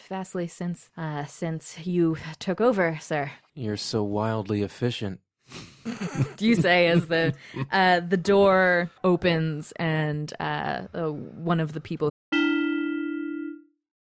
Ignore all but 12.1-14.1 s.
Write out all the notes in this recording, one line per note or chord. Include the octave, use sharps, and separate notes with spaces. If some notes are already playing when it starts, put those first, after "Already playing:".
D4 E4 F6 B6 E7 G7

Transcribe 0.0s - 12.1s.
vastly since uh, since you took over, sir. You're so wildly efficient. You say as the uh, the door opens and uh, uh, one of the people